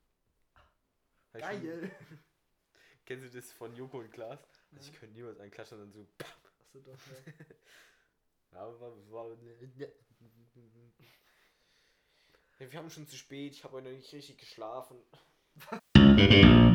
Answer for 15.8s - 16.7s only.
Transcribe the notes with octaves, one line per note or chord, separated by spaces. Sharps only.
C#2
G2
G2
A#1